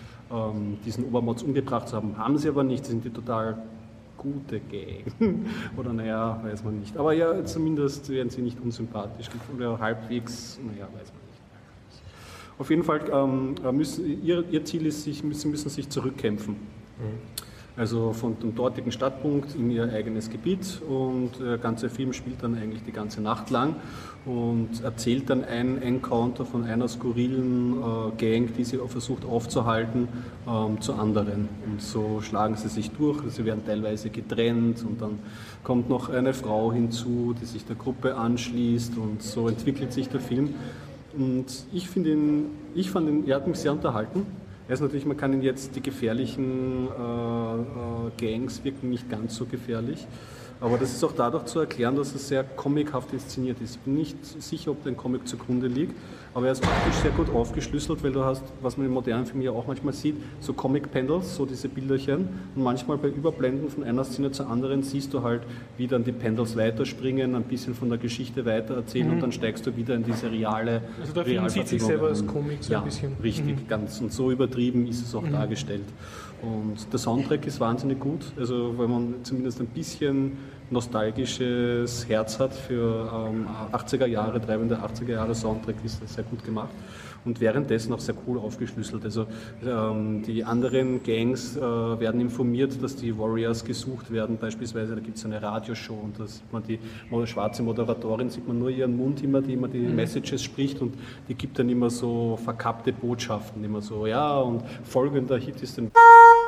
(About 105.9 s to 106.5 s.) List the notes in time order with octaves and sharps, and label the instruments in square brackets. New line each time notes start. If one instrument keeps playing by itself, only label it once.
[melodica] A#4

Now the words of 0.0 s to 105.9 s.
ähm, diesen Obermods umgebracht zu haben. Haben sie aber nicht, sind die total gute Gang. oder naja, weiß man nicht. Aber ja, zumindest werden sie nicht unsympathisch oder halbwegs, naja, weiß man nicht. Auf jeden Fall ähm, müssen, ihr, ihr Ziel ist, sich, sie müssen sich zurückkämpfen. Also von dem dortigen Stadtpunkt in ihr eigenes Gebiet und der ganze Film spielt dann eigentlich die ganze Nacht lang und erzählt dann ein Encounter von einer skurrilen äh, Gang, die sie versucht aufzuhalten, ähm, zur anderen. Und so schlagen sie sich durch, sie werden teilweise getrennt und dann kommt noch eine Frau hinzu, die sich der Gruppe anschließt und so entwickelt sich der Film. Und ich ihn, ich fand ihn, er hat mich sehr unterhalten. Er ist natürlich, man kann ihn jetzt, die gefährlichen äh, äh, Gangs wirken nicht ganz so gefährlich. Aber das ist auch dadurch zu erklären, dass es sehr comichaft inszeniert ist. Ich bin nicht sicher, ob der Comic zugrunde liegt, aber er ist optisch sehr gut aufgeschlüsselt, weil du hast, was man in modernen Filmen ja auch manchmal sieht, so Comic-Pendels, so diese Bilderchen. Und manchmal bei Überblenden von einer Szene zur anderen siehst du halt, wie dann die Pendels weiterspringen, ein bisschen von der Geschichte weiter erzählen und dann steigst du wieder in diese reale Mhm. Also der Film sieht sich selber als. Comic so ja, ein bisschen. Mhm. Richtig, ganz. Und so übertrieben ist es auch dargestellt. Und der Soundtrack ist wahnsinnig gut. Also wenn man zumindest ein bisschen nostalgisches Herz hat für ähm, 80er Jahre, treibende 80er Jahre Soundtrack, ist das sehr gut gemacht. Und währenddessen auch sehr cool aufgeschlüsselt. Also ähm, die anderen Gangs äh, werden informiert, dass die Warriors gesucht werden. Beispielsweise, da gibt es eine Radioshow und da sieht man die schwarze Moderatorin, sieht man nur ihren Mund immer, die immer die mhm. Messages spricht und die gibt dann immer so verkappte Botschaften, immer so, ja, und folgender Hit ist den